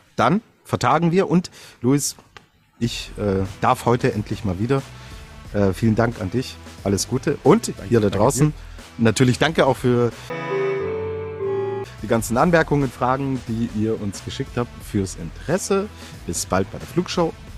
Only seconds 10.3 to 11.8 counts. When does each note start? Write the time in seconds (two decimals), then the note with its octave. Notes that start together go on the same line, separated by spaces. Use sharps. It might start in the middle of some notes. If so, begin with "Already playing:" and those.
Already playing: C#3 E3 B3 E4 B4
10.50 G4
10.80 F#2 D3 F#3 A4
11.40 A2 G3 C#4 G4
11.55 F#4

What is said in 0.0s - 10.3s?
Dann vertagen wir und Luis, ich äh, darf heute endlich mal wieder. Äh, vielen Dank an dich. Alles Gute. Und danke, ihr da draußen. Natürlich danke auch für